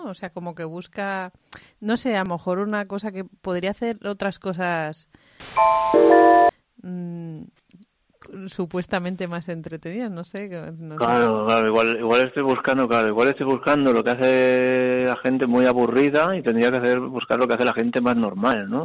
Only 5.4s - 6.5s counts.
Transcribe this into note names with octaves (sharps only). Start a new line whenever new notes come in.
E5 A5 C6 D7
E4 F#4 G#4 A#4 D5
D5 F5 B5 A6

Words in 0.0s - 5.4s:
O sea, como que busca, no sé, a lo mejor una cosa que podría hacer otras cosas